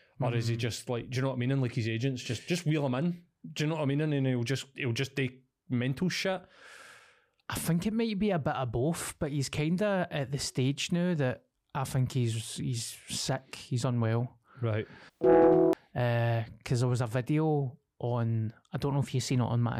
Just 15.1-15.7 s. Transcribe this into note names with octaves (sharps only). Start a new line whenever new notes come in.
E3 F#4
D#4
E4
E4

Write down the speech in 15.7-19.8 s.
Because there was a video on, I don't know if you've seen it on my